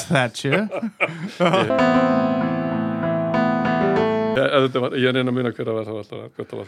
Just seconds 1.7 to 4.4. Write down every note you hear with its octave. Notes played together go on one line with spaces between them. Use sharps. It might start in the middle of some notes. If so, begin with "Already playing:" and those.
Already playing: A2 C4 E4
E3 B3
C4
A2
E3
A2
E3
A2 B3
E3 B3
G3
A2 A3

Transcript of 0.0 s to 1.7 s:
Thatcher. Ég,